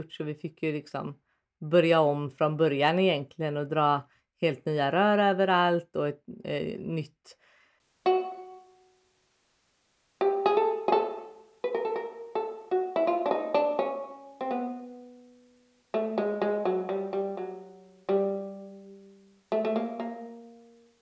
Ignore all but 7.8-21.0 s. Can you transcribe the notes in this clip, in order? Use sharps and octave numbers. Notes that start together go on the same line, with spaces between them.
F#4
G4
G#4
A4
G#4
A4
B4
A#4
A4
A#4
A4
F#4
E4
F4
D4
D#4
D4
C#4
C4
B3
A3
G#3
G#3
F#3
G3
G3
F#3
G3
A3
A3
A#3
A#3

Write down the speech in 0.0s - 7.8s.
gjort så vi fick ju liksom börja om från början egentligen och dra helt nya rör överallt och ett eh, nytt